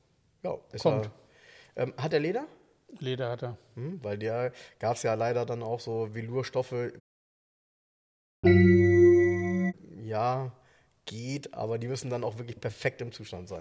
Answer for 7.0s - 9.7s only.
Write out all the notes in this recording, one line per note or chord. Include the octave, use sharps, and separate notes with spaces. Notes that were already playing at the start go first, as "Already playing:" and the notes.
G2 F#3 F4 F5 B6 C#7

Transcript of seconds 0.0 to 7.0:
Ja, ist Kommt. Er, ähm, hat er Leder? Leder hat er. Hm, weil der gab es ja leider dann auch so Velourstoffe,